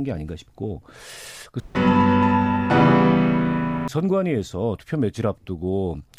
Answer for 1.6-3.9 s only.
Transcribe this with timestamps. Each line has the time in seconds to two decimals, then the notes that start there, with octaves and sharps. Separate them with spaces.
1.75 G2 F#3 B3 B5
1.87 A5
2.00 B5
2.22 A5
2.70 C#3 E3 G3 B3 F#5